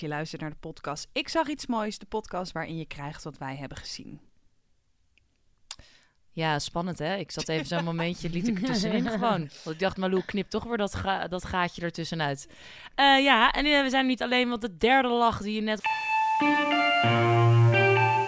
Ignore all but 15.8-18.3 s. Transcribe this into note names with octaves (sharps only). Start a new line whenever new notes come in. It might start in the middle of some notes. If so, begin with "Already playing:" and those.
A5
D4
F5
A#2
G4
A5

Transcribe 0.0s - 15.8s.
Je luistert naar de podcast Ik zag iets moois. De podcast waarin je krijgt wat wij hebben gezien. Ja, spannend hè. Ik zat even zo'n momentje, liet ik er tussenin gewoon. Want ik dacht, Malou knipt toch weer dat, ga- dat gaatje ertussenuit. Eh ja, en eh, we zijn niet alleen, want de derde lach die je net